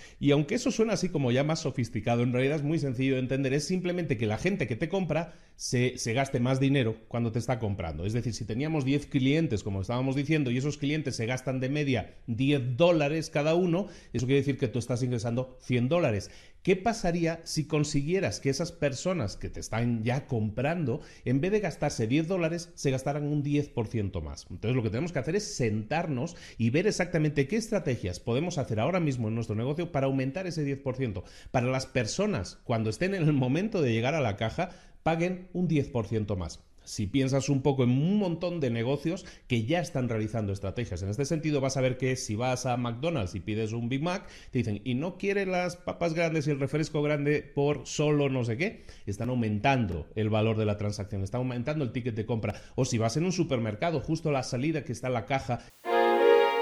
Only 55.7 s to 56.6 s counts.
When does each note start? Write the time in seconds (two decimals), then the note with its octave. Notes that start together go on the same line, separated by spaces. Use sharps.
55.88 A#3 F4 G#4 C5
56.17 C#4 G#4 A#4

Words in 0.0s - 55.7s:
Y aunque eso suena así como ya más sofisticado, en realidad es muy sencillo de entender. Es simplemente que la gente que te compra se, gaste más dinero cuando te está comprando. Es decir, si teníamos 10 clientes, como estábamos diciendo, y esos clientes se gastan de media 10 dólares cada uno, eso quiere decir que tú estás ingresando 100 dólares. ¿Qué pasaría si consiguieras que esas personas que te están ya comprando, en vez de gastarse 10 dólares, se gastaran un 10% más? Entonces lo que tenemos que hacer es sentarnos y ver exactamente qué estrategias podemos hacer ahora mismo en nuestro negocio para aumentar ese 10%. Para las personas, cuando estén en el momento de llegar a la caja, paguen un 10% más si piensas un poco en un montón de negocios que ya están realizando estrategias. En este sentido, vas a ver que si vas a McDonald's y pides un Big Mac, te dicen, y no quiere las papas grandes y el refresco grande por solo no sé qué, están aumentando el valor de la transacción, están aumentando el ticket de compra. O si vas en un supermercado, justo a la salida que está en la caja